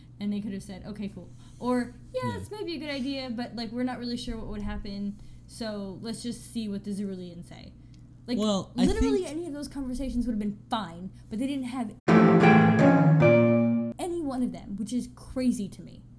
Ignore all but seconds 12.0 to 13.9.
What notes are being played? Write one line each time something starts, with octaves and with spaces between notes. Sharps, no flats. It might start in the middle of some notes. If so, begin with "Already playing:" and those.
E3 F3 A3 E4 G4
A2 E3 A3 G#4 G5
D#3 F3 C#4
A#2 D5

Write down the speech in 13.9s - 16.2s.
any one of them, which is crazy to me.